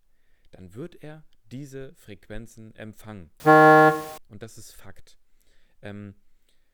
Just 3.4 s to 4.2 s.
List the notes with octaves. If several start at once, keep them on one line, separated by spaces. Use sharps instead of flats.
D#3